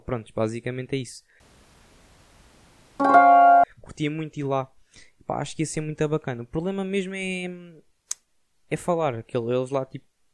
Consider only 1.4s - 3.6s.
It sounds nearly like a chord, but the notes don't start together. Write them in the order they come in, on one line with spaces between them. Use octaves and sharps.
C#4 G5 C5 F5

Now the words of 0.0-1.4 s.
Pronto, basicamente é isso.